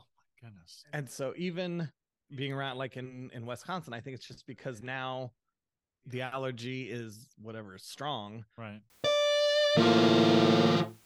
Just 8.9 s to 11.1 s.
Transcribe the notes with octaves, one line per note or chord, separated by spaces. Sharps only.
D5
A2 E3 A#3 F4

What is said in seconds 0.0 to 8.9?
Oh my goodness. And so even being around like in in Wisconsin, I think it's just because now the allergy is whatever is strong. Right.